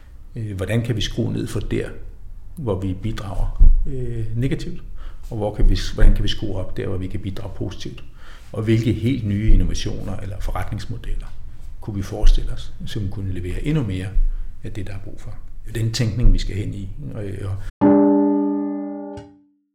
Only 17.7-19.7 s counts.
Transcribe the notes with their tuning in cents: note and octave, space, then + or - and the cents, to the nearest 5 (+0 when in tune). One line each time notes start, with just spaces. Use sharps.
G#3 -45 D4 -15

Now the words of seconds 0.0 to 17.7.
øh, hvordan kan vi skrue ned for der, hvor vi bidrager øh, negativt, og hvor kan vi, hvordan kan vi skrue op der, hvor vi kan bidrage positivt. Og hvilke helt nye innovationer eller forretningsmodeller kunne vi forestille os, som kunne levere endnu mere af det, der er brug for. Den tænkning, vi skal hen i, og, øh,